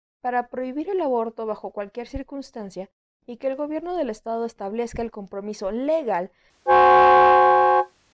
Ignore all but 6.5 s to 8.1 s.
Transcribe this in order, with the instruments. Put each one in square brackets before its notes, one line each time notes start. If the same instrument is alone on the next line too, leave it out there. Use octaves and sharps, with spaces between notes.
[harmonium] F#4 C5 G#5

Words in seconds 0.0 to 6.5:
para prohibir el aborto bajo cualquier circunstancia, y que el gobierno del Estado establezca el compromiso legal